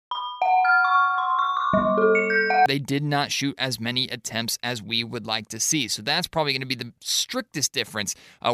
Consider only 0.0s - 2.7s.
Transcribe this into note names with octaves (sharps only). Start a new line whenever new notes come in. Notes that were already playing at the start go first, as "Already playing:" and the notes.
B5
F#5
F6
C#6
C6
C#6
D6
G3
A4
C#7
G6
F#5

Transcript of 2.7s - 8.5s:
they did not shoot as many attempts as we would like to see. So that's probably going to be the strictest difference uh,